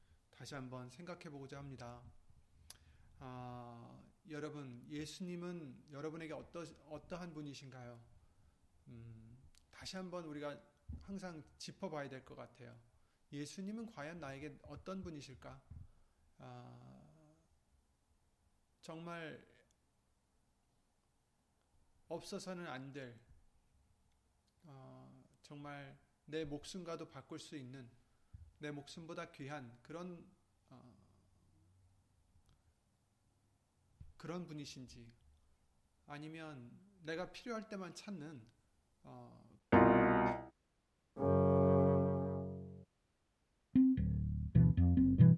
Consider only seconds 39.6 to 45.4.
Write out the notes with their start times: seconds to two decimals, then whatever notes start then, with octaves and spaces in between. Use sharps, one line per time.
39.72 C2 B2 F4
41.18 F#2 C#3
43.75 C4
43.97 D1
44.55 F#1 D2 B2 E3
44.77 F2
44.97 F#1 C4
45.18 G2 B2 E3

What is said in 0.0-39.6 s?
다시 한번 생각해 보고자 합니다. 아, 여러분, 예수님은 여러분에게 어떠, 어떠한 분이신가요? 음, 다시 한번 우리가 항상 짚어봐야 될것 같아요. 예수님은 과연 나에게 어떤 분이실까? 아, 정말 없어서는 안 될, 어, 정말 내 목숨과도 바꿀 수 있는 내 목숨보다 귀한 그런 어, 그런 분이신지 아니면 내가 필요할 때만 찾는 어,